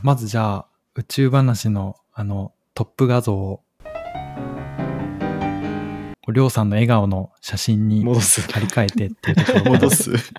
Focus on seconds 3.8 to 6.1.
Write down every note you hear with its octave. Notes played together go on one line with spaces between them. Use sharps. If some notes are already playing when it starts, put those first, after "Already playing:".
D#5
E5
F5
C#2 F#5
B2 G#3 C#4
C#2
C#3 E3 G3 C4
G2
D#3 G3 B3
G2 G5
D#3 G#3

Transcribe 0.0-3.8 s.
まずじゃあ、宇宙話の、あの、トップ画像を、